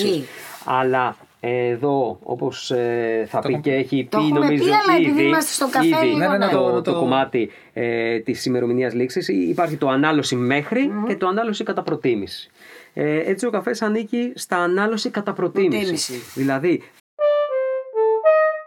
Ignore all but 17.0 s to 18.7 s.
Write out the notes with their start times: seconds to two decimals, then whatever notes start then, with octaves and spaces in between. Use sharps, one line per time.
17.20 D5
17.51 C5
17.95 A4
18.25 D#5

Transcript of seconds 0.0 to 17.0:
λήξης. Αλλά εδώ, όπως θα πει και έχει Το πει, έχουμε νομίζω πει, αλλά επειδή ήδη, είμαστε στο καφέ, ήδη λίγο Ναι, ναι, ναι, το, το- το το- κομμάτι ε, της ημερομηνίας λήξης, υπάρχει το ανάλωση μέχρι και το ανάλωση κατά προτίμηση. Ε, έτσι ο καφές ανήκει στα ανάλωση κατά προτίμηση. Προτίμηση. Δηλαδή,